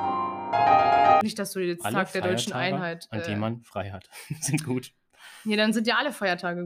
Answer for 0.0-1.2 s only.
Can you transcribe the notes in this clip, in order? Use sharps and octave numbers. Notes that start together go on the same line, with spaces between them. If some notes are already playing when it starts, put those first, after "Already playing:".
Already playing: G2 F3 G5 A#5 C6
F5 G#5
D#5 G5
F5 G#5
F5 G#5
D#5 G5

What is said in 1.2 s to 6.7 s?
nicht, dass du jetzt Tag der deutschen Feiertage, Einheit. An äh, denen man frei hat. sind gut. Nee, dann sind ja alle Feiertage